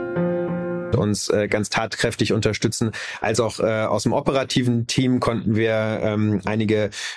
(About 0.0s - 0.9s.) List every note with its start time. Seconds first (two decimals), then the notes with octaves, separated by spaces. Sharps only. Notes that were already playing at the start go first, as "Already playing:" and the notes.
Already playing: C4 F4
0.16 F3
0.48 F3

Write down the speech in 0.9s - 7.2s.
mhm. uns äh, ganz tatkräftig unterstützen, als auch äh, aus dem operativen Team konnten wir ähm, einige